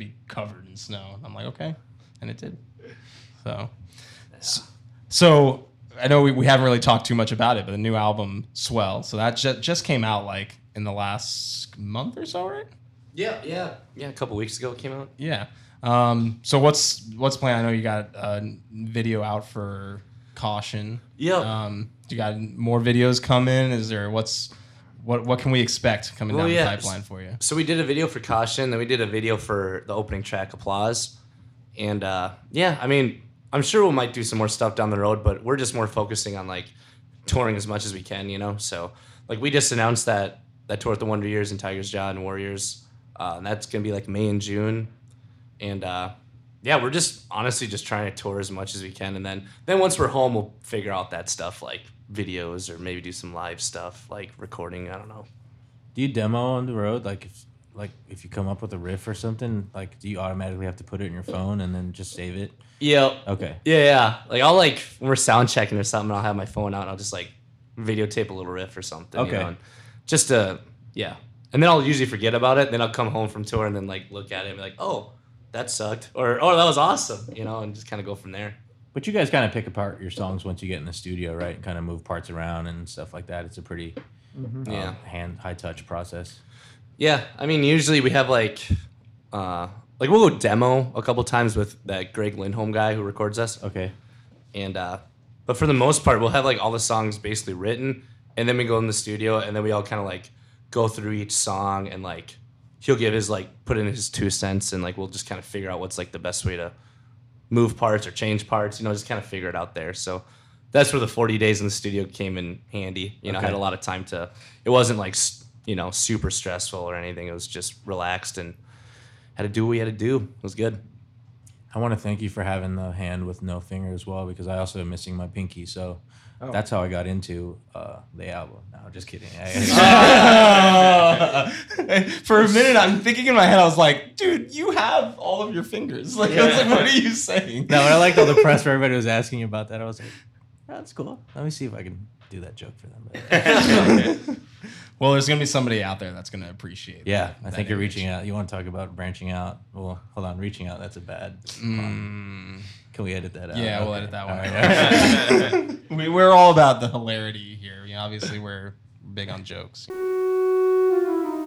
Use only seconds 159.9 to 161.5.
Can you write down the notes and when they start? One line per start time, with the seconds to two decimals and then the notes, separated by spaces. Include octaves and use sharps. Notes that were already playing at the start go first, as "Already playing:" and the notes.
Already playing: F#4
160.90 F4
161.07 E4
161.23 D#4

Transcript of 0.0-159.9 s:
be covered in snow. And I'm like, okay, and it did. So, s- so I know we, we haven't really talked too much about it, but the new album, Swell. So that ju- just came out like in the last month or so, right? Yeah, yeah, yeah. A couple weeks ago it came out. Yeah. Um, so what's what's planned? I know you got a video out for Caution. Yep. Um, you got more videos coming? Is there what's what what can we expect coming Well, down yeah. the pipeline for you? So we did a video for Caution, then we did a video for the opening track, Applause. And uh, yeah, I mean, I'm sure we might do some more stuff down the road, but we're just more focusing on like touring as much as we can, you know? So like we just announced that that tour with the Wonder Years and Tigers Jaw and Worriers. Uh, and that's gonna be like May and June. And uh, yeah, we're just honestly just trying to tour as much as we can, and then then once we're home, we'll figure out that stuff like videos or maybe do some live stuff like recording. I don't know. Do you demo on the road? Like if like if you come up with a riff or something, like do you automatically have to put it in your phone and then just save it? Yeah. Okay. Yeah, yeah. Like I'll like when we're sound checking or something, I'll have my phone out and I'll just like videotape a little riff or something. Okay. You know, and just to yeah. And then I'll usually forget about it. Then I'll come home from tour and then like look at it and be like, oh, that sucked, or oh, that was awesome, you know, and just kind of go from there. But you guys kind of pick apart your songs once you get in the studio, right? And kind of move parts around and stuff like that. It's a pretty um, Yeah. hand high touch process. Yeah, I mean, usually we have like, uh, like we'll go demo a couple times with that Greg Lindholm guy who records us. Okay. and uh but for the most part we'll have like all the songs basically written and then we go in the studio and then we all kind of like go through each song and like he'll give his like put in his two cents and like we'll just kind of figure out what's like the best way to move parts or change parts you know just kind of figure it out there. So that's where the 40 days in the studio came in handy. You know I had a lot of time to it wasn't like you know super stressful or anything. It was just relaxed and had to do what we had to do. It was good. I want to thank you for having the hand with no finger as well because I also am missing my pinky. So that's how I got into uh, the album. No, just kidding. For a minute, I'm thinking in my head, I was like, dude, you have all of your fingers. Like, I was like what are you saying? no, but I liked all the press where everybody was asking about that. I was like, that's cool. Let me see if I can do that joke for them. But Well, there's gonna be somebody out there that's gonna appreciate. yeah, that- I that think you're image. reaching out. You want to talk about branching out? Well, hold on, reaching out. That's a bad. Can we edit that out? Mm. Yeah, we'll edit that one. right. we, we're all about the hilarity here. You know, obviously, we're big on jokes.